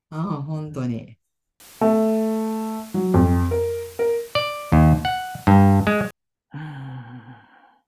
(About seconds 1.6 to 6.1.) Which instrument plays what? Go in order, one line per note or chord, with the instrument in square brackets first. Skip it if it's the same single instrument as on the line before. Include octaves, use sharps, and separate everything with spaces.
[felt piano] A3
F#3
F2
A#4
A#4
[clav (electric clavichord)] D5
D#2
F#5
G2
G#3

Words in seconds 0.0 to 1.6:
ああ、本当に。